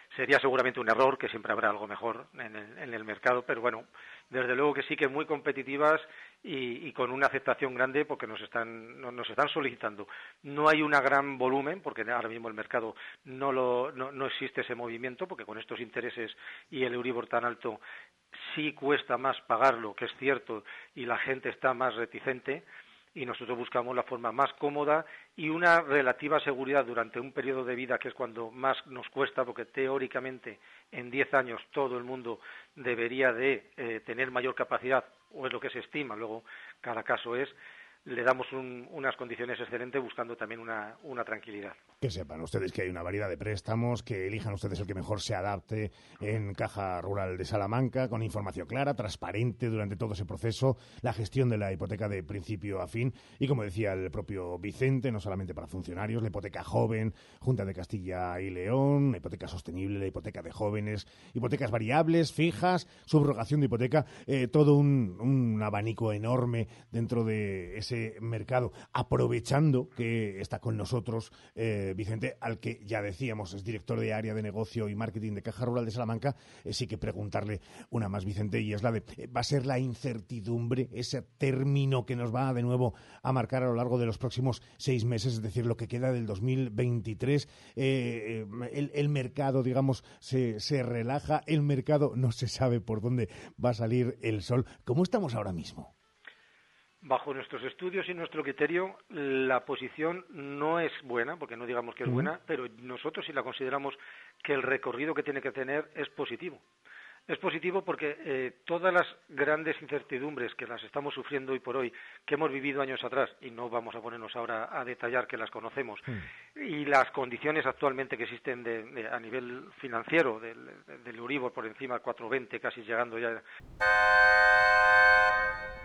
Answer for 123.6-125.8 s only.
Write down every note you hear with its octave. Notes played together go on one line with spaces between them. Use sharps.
C5 D#5 F#5 A5